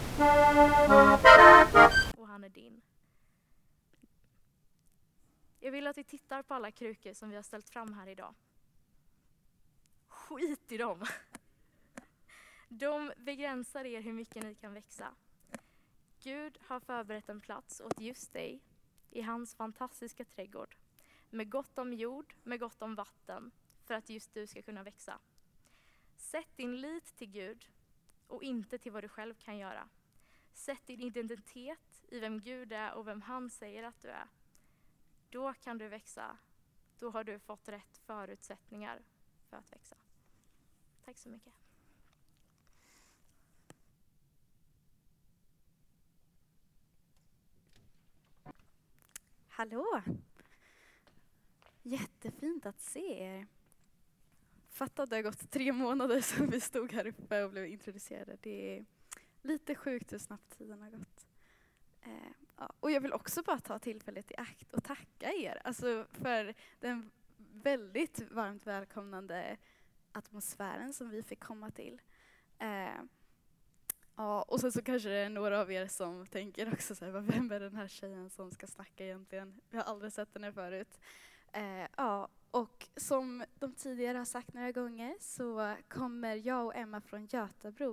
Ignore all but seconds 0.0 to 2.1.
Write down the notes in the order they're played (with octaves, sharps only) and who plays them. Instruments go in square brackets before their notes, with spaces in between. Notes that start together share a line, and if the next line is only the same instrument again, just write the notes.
[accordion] D4
G#3 C#4
A#4 C5 D#5 E5 B5 C6
D#4 F4 A4 D#5
D#3 A#3 G#4 A#4
G6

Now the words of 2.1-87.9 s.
och han är din. Jag vill att vi tittar på alla krukor som vi har ställt fram här idag. Skit i dem! De begränsar er hur mycket ni kan växa. Gud har förberett en plats åt just dig i hans fantastiska trädgård med gott om jord, med gott om vatten för att just du ska kunna växa. Sätt din lit till Gud och inte till vad du själv kan göra. Sätt din identitet i vem Gud är och vem han säger att du är. Då kan du växa. Då har du fått rätt förutsättningar för att växa. Tack så mycket. Hallå! Jättefint att se er. Fatta att det har gått tre månader sedan vi stod här uppe och blev introducerade. Det är lite sjukt hur snabbt tiden har gått. Eh, ja. Och jag vill också bara ta tillfället i akt och tacka er alltså för den väldigt varmt välkomnande atmosfären som vi fick komma till. Eh, ja, och sen så kanske det är några av er som tänker också så här, vem är den här tjejen som ska snacka egentligen? Vi har aldrig sett henne förut. Eh, ja, och som de tidigare har sagt några gånger så kommer jag och Emma från Götabro